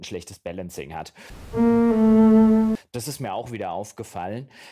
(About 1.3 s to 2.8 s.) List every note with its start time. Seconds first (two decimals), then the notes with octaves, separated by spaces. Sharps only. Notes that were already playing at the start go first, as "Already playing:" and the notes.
1.54 A#3
1.90 A3